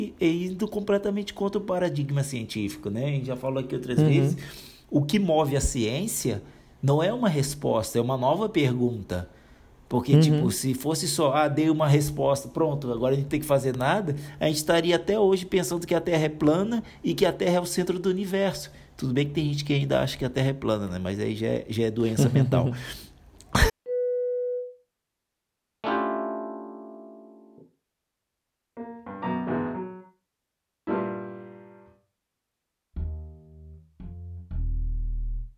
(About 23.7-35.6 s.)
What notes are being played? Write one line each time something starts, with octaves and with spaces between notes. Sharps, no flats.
B4
A3 C#4 D4 E4 F4 G4
A#3
G2
F#2 B2 A#5 D6
D2 G#2 B2 E3 G#3
F#3
G2 A#2 G3 E4
D#2
F2
D#1